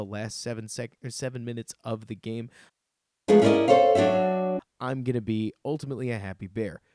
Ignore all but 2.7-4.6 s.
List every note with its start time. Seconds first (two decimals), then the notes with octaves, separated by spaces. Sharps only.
3.28 F3 G#3 A3 D#4 G#4 B4
3.42 C#4 E4 A#4 C5 D5 D#5
3.68 A4 C5 C#5 F5
3.95 F#3 D4 F#4 C#5 E5